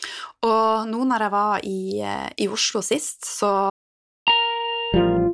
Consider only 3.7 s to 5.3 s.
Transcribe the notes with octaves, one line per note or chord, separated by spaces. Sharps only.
A#4 A#5
A1 F3 G3 F4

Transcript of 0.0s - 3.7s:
Og nå når jeg var i, eh, i Oslo sist så,